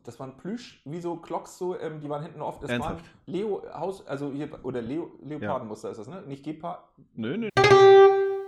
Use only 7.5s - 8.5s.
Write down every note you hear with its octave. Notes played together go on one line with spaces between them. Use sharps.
G4
G#4
G4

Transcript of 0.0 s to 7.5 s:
das waren Plüsch, wie so Clocks, so, ähm, die waren hinten oft. Waren Ernsthaft? Leo Haus, also hier, oder Leo, Leopardenmuster ist das, ne? Nicht Gepard. Nö, nö,